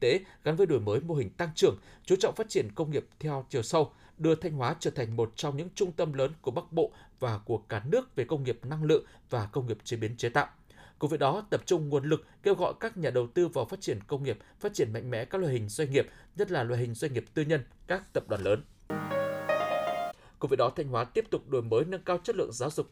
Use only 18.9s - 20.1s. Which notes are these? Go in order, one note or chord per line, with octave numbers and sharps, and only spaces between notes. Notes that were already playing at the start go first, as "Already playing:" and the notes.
Already playing: G#2 D#3 G3 A#3 A#4
C#5
D#5
F5
D#5
F5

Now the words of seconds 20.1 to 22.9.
Cùng với đó, Thanh Hóa tiếp tục đổi mới nâng cao chất lượng giáo dục